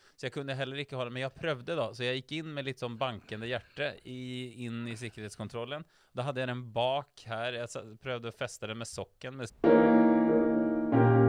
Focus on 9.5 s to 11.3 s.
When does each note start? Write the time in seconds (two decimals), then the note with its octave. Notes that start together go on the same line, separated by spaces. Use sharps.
9.64 E3 A#3 D#4 A#4 C#5
10.28 E3 A#3 D#4 A#4 C#5
10.92 A#2 A#3 C#4 G4 A#4